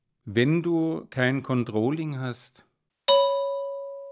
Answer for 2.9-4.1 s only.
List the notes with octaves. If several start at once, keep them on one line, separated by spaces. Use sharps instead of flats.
C#5 B5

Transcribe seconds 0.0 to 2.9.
wenn du kein Controlling hast,